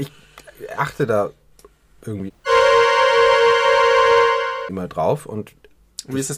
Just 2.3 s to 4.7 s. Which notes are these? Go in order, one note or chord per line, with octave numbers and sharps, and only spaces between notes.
A#4 C5 C#5 C6 F#6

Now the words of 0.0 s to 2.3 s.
ich achte da irgendwie